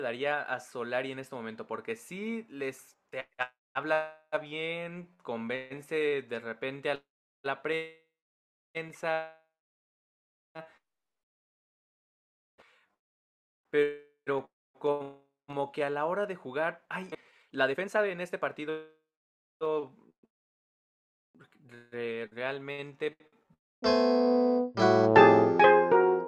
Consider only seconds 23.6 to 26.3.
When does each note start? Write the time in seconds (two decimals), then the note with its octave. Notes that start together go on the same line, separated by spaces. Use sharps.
23.84 A3 B3 C5 G#5
24.77 A2 G3 E4 F#4
25.16 F2 G4 G#4 A5
25.59 G#4 C5 G#5
25.92 F#4 A#4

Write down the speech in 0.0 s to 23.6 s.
daría a Solari en este momento, porque si les te habla bien, convence de repente a la prensa, pero como que a la hora de jugar, ay, la defensa en este partido realmente